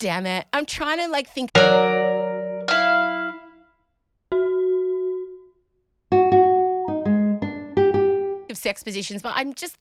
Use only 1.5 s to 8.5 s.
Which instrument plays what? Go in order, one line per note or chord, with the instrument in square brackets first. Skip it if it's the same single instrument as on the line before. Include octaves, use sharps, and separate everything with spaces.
[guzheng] F#3 [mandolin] A#4 D5
[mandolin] E4 F5
[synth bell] F#4
[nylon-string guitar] F#4
F#4
D#4
G#3
D4
G4
G4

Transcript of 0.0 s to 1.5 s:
damn it. I'm trying to like think